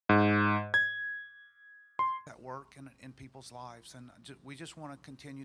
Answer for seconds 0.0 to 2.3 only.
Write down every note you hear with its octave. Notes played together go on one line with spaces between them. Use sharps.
G#2
G#6
C6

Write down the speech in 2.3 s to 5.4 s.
at work in, in people's lives. And we just want to continue